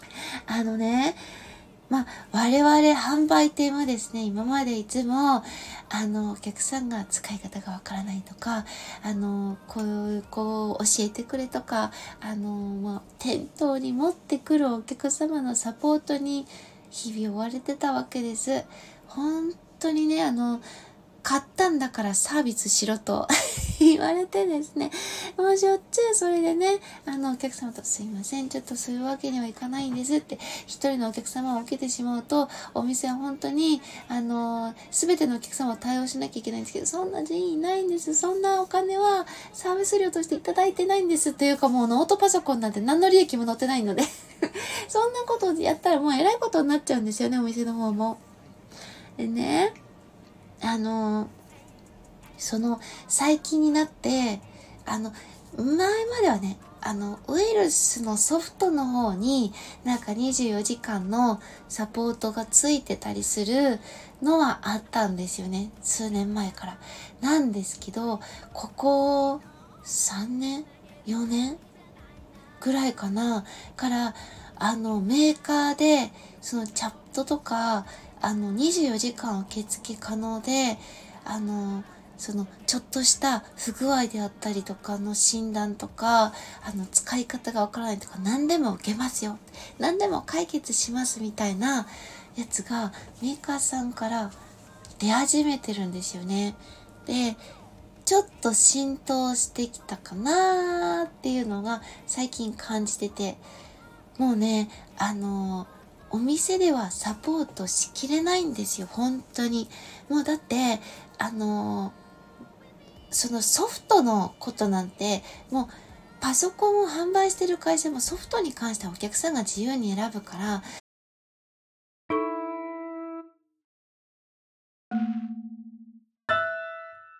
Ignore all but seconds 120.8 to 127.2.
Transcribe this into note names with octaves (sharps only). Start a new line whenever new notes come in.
D#4 E4 A4 C#6
A3 A#3
E5 E6 F#6 A6